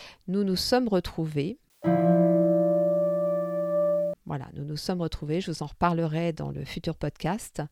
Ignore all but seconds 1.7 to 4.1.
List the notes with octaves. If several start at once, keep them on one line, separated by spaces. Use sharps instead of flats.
F3 E4 D5